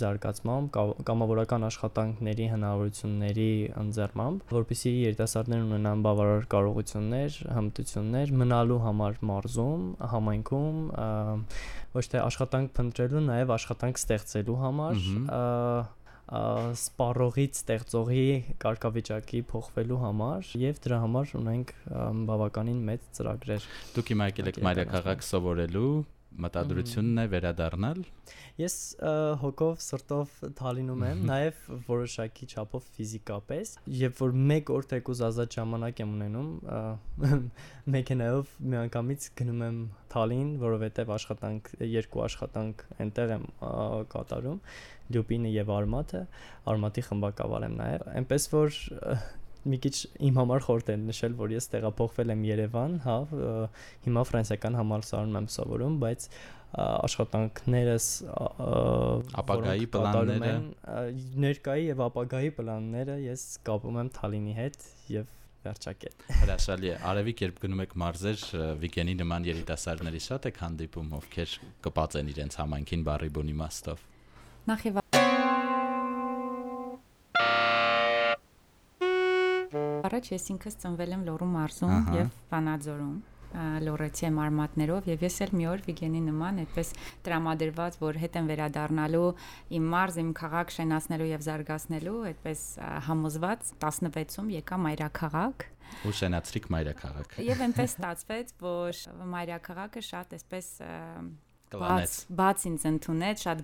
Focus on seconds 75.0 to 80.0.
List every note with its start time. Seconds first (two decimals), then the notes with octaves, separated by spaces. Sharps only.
75.13 B3 C4 C#5
77.36 D5 F5
79.01 F#4
79.74 D3